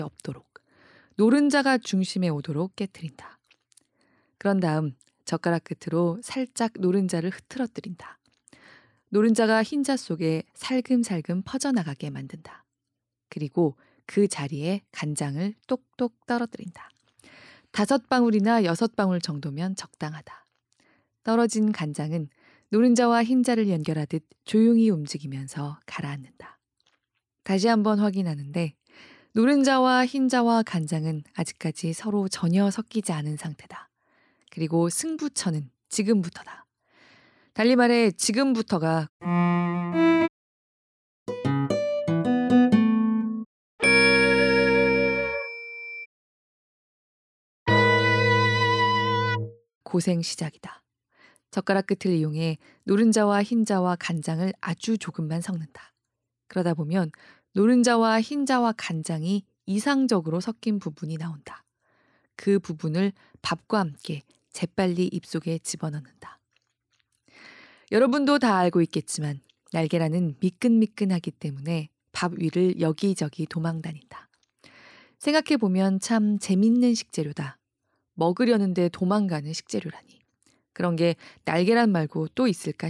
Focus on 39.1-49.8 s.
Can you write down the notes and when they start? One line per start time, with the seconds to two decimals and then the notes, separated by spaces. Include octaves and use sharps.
39.25 F3
39.95 E4
41.28 B4
41.45 C#3
41.70 D5
42.08 E3
42.25 B3
42.50 B3
42.72 A3
43.84 C2 A#4 C#5 D7
47.68 A2 G#3 A#4 B4 B5